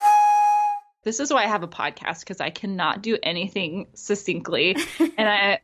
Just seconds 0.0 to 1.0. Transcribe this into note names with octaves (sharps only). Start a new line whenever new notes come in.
G#5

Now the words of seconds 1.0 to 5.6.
This is why I have a podcast because I cannot do anything succinctly, and I